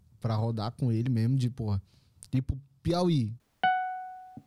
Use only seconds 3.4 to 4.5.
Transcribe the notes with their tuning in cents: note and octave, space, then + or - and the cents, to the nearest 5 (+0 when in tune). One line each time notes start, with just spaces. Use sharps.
F#5 +5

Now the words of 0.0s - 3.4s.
pra rodar com ele mesmo, de, porra, tipo Piauí.